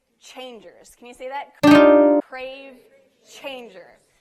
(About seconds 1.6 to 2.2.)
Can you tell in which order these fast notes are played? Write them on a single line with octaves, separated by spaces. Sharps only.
D4 G4 D#4 F4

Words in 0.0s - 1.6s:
changers. Can you say that?